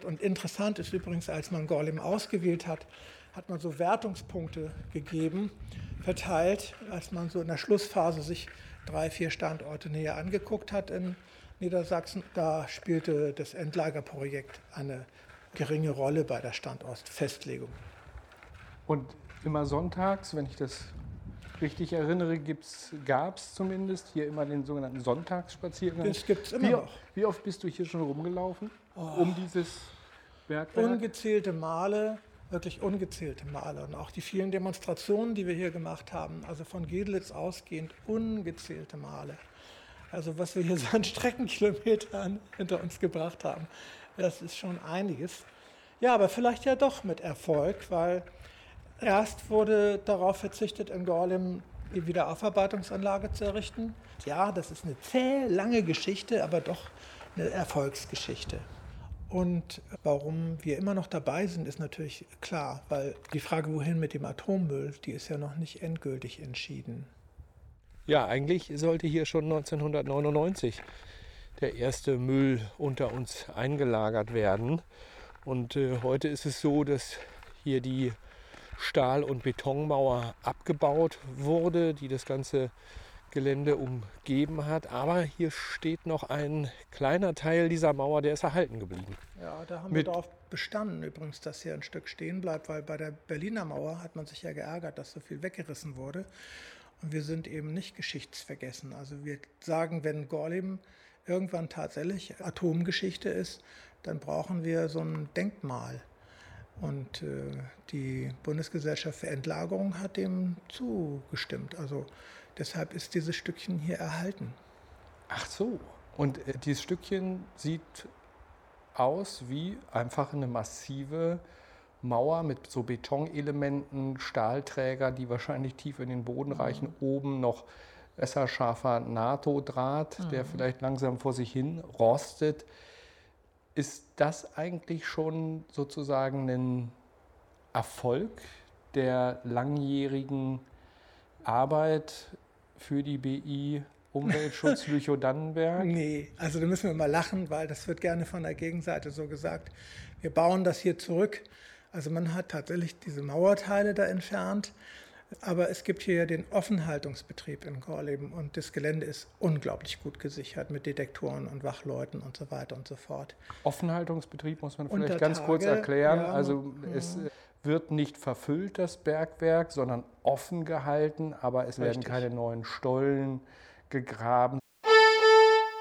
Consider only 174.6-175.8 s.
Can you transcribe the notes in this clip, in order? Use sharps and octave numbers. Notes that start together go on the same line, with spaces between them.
A4
A4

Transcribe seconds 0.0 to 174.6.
Und interessant ist übrigens, als man Gorlem ausgewählt hat, hat man so Wertungspunkte gegeben, verteilt, als man so in der Schlussphase sich drei, vier Standorte näher angeguckt hat in Niedersachsen. Da spielte das Endlagerprojekt eine geringe Rolle bei der Standortfestlegung. Und immer sonntags, wenn ich das richtig erinnere, gab es zumindest hier immer den sogenannten Sonntagsspaziergang. Das gibt es immer wie, noch. Wie oft bist du hier schon rumgelaufen, oh. um dieses Bergwerk? Ungezählte Male, wirklich ungezählte Male. Und auch die vielen Demonstrationen, die wir hier gemacht haben, also von Gedlitz ausgehend, ungezählte Male. Also was wir hier so an Streckenkilometern hinter uns gebracht haben, das ist schon einiges. Ja, aber vielleicht ja doch mit Erfolg, weil Erst wurde darauf verzichtet, in Gorlem die Wiederaufarbeitungsanlage zu errichten. Ja, das ist eine zäh, lange Geschichte, aber doch eine Erfolgsgeschichte. Und warum wir immer noch dabei sind, ist natürlich klar, weil die Frage, wohin mit dem Atommüll, die ist ja noch nicht endgültig entschieden. Ja, eigentlich sollte hier schon 1999 der erste Müll unter uns eingelagert werden. Und äh, heute ist es so, dass hier die Stahl- und Betonmauer abgebaut wurde, die das ganze Gelände umgeben hat. Aber hier steht noch ein kleiner Teil dieser Mauer, der ist erhalten geblieben. Ja, da haben Mit wir darauf bestanden übrigens, dass hier ein Stück stehen bleibt, weil bei der Berliner Mauer hat man sich ja geärgert, dass so viel weggerissen wurde. Und wir sind eben nicht geschichtsvergessen. Also wir sagen, wenn Gorleben irgendwann tatsächlich Atomgeschichte ist, dann brauchen wir so ein Denkmal. Und äh, die Bundesgesellschaft für Entlagerung hat dem zugestimmt. Also deshalb ist dieses Stückchen hier erhalten. Ach so. Und äh, dieses Stückchen sieht aus wie einfach eine massive Mauer mit so Betonelementen, Stahlträger, die wahrscheinlich tief in den Boden mhm. reichen. Mhm. Oben noch messerscharfer NATO-Draht, mhm. der vielleicht langsam vor sich hin rostet. Ist das eigentlich schon sozusagen ein Erfolg der langjährigen Arbeit für die BI Umweltschutz Lüchow-Dannenberg? Nee, also da müssen wir mal lachen, weil das wird gerne von der Gegenseite so gesagt. Wir bauen das hier zurück. Also man hat tatsächlich diese Mauerteile da entfernt aber es gibt hier den Offenhaltungsbetrieb in Gorleben und das Gelände ist unglaublich gut gesichert mit Detektoren und Wachleuten und so weiter und so fort. Offenhaltungsbetrieb muss man vielleicht Unter ganz Tage, kurz erklären. Ja, also mhm. es wird nicht verfüllt, das Bergwerk, sondern offen gehalten, aber es Richtig. werden keine neuen Stollen gegraben.